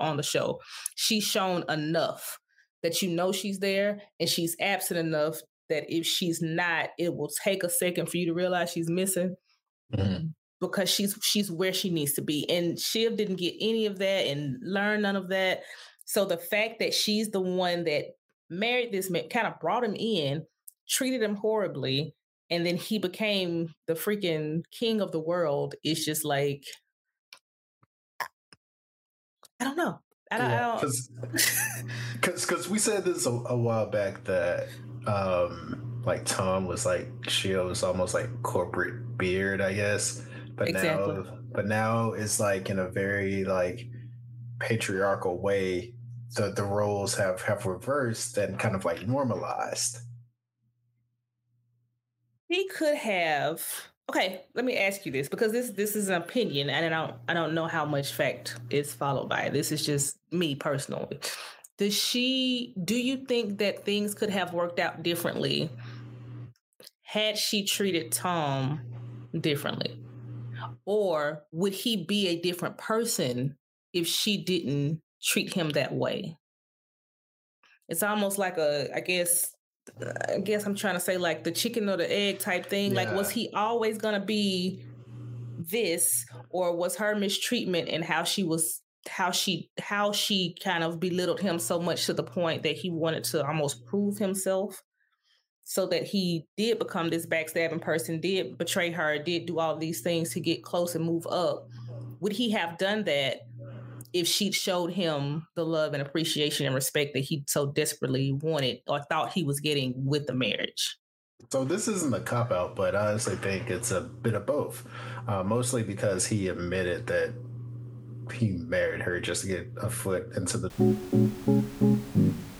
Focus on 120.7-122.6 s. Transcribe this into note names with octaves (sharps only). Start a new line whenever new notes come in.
A#2 G#3 C#4 F#4
A#2 G#3 C#4 F#4
B2 G#3 C#4 G#4
B2 G#3 C#4 G#4
G#2 D#3 F#3 A#3 C#4